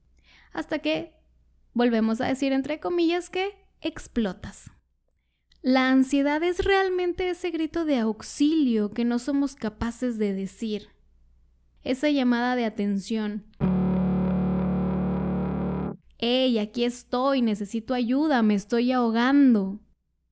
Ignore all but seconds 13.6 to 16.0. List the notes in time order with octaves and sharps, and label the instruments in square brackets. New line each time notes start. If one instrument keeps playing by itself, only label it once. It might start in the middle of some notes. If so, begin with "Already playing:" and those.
[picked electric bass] D2 F#3